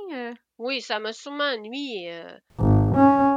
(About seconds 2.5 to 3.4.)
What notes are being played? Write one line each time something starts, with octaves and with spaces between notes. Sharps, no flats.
G#1
C#4